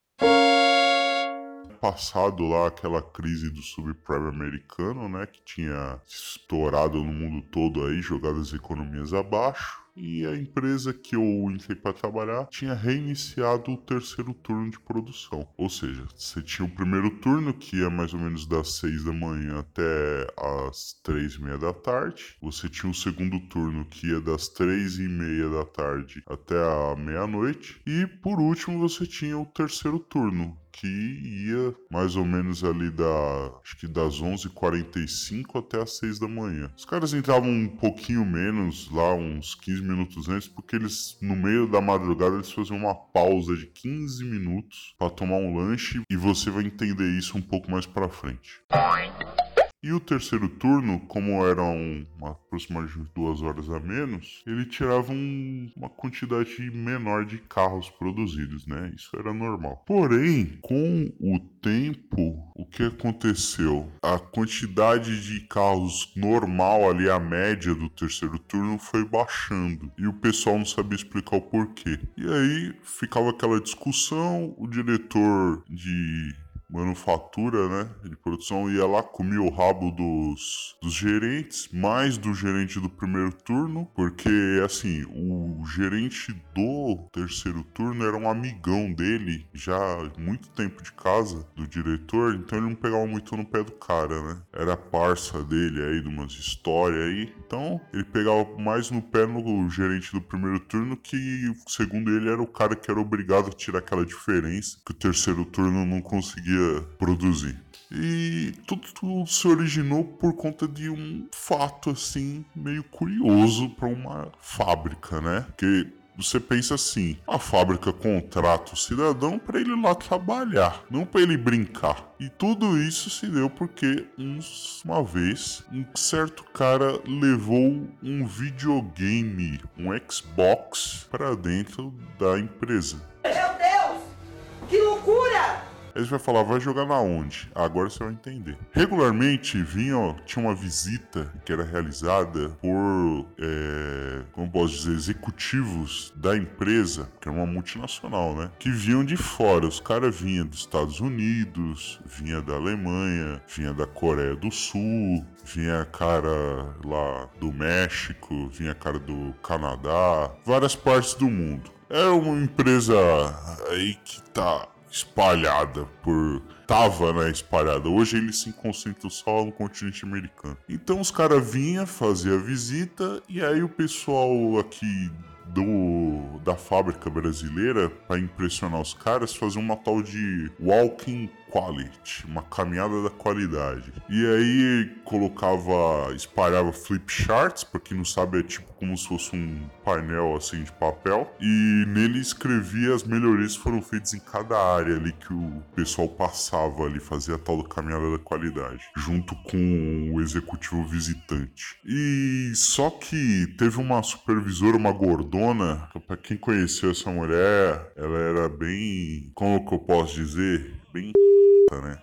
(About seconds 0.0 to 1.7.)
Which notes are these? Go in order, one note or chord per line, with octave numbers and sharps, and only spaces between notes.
C#4 A#4 C#5 F5